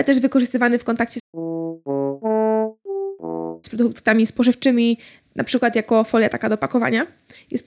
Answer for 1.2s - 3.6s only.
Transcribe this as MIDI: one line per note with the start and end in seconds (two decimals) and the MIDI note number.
1.35 1.70 52
1.87 2.11 49
2.24 2.64 57
2.86 3.11 67
3.21 3.51 40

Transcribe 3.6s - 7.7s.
z produktami spożywczymi, na przykład jako folia taka do pakowania. Jest